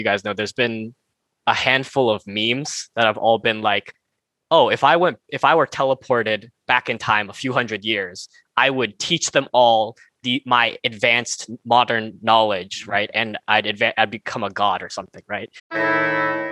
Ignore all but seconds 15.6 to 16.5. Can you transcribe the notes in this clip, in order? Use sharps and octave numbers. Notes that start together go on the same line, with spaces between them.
A2 D#3 E4